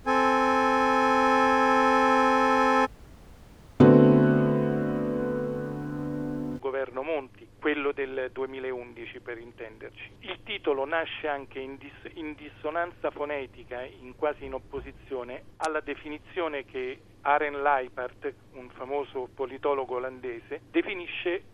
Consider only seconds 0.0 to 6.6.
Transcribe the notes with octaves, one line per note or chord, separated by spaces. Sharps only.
C4 A4 G#5
D3 A3 B3 C4 F#4